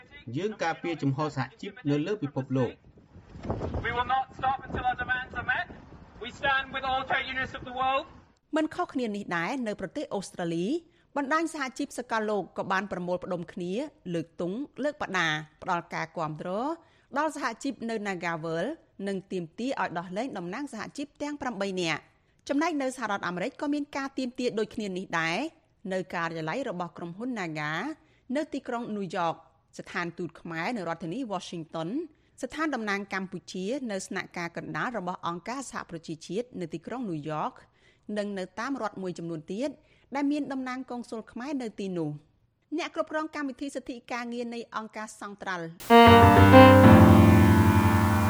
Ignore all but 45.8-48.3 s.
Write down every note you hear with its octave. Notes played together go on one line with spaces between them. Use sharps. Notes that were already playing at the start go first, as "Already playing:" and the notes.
A#3
G2
G2
G2
C4
F2 A2